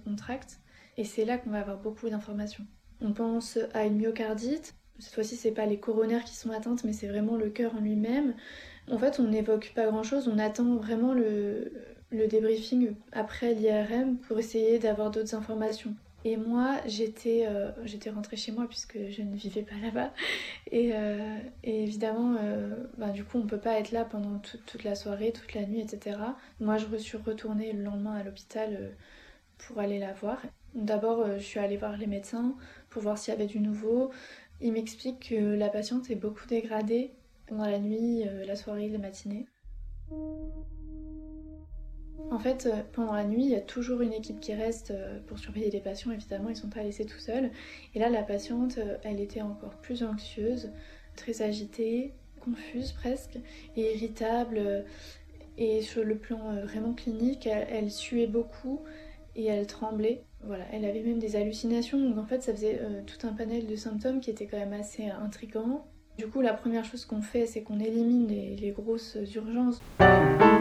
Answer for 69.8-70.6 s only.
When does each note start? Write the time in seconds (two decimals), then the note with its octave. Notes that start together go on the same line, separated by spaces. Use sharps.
70.00 B1 F#3 G4 D5 F#5
70.19 C3 D#3
70.40 G#3 A3 E4 A4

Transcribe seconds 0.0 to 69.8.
contracte. Et c'est là qu'on va avoir beaucoup d'informations. On pense à une myocardite. Cette fois-ci, c'est pas les coronaires qui sont atteintes, mais c'est vraiment le cœur en lui-même. En fait, on n'évoque pas grand-chose. On attend vraiment le, le débriefing après l'IRM pour essayer d'avoir d'autres informations. Et moi, j'étais euh, j'étais rentrée chez moi puisque je ne vivais pas là-bas. Et, euh, évidemment, euh, bah, du coup, on peut pas être là pendant toute la soirée, toute la nuit, etc. Moi, je suis retournée le lendemain à l'hôpital pour aller la voir. D'abord, je suis allée voir les médecins pour voir s'il y avait du nouveau. Ils m'expliquent que la patiente est beaucoup dégradée pendant la nuit, la soirée, la matinée. En fait, euh, pendant la nuit, il y a toujours une équipe qui reste euh, pour surveiller les patients, évidemment, ils sont pas laissés tout seuls. Et là, la patiente, euh, elle était encore plus anxieuse, très agitée, confuse presque, et irritable. Et sur le plan vraiment clinique, elle, suait beaucoup et elle tremblait. Voilà, elle avait même des hallucinations, donc en fait, ça faisait tout un panel de symptômes qui était quand même assez intrigant. Du coup, la première chose qu'on fait, c'est qu'on élimine les, grosses urgences.